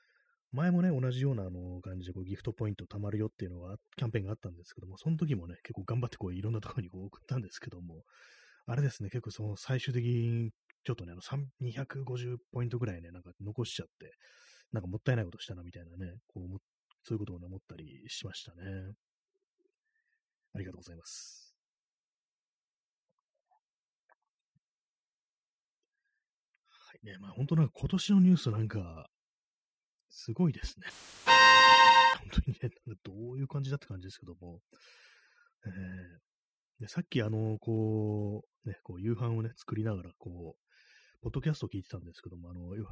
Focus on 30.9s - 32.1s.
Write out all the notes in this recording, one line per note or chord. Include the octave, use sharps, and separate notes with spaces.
C5 A#5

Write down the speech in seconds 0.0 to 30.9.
前もね、同じようなあの感じでこうギフトポイント貯まるよっていうのは、キャンペーンがあったんですけども、その時もね、結構頑張ってこういろんなところにこう送ったんですけども、あれですね、結構その最終的にちょっとね、あの、250ポイントぐらいね、なんか残しちゃって、なんかもったいないことしたな、みたいなね、こう、そういうことをね、思ったりしましたね。ありがとうございます。はいね、まあ本当なんか今年のニュースなんか、すごいですね。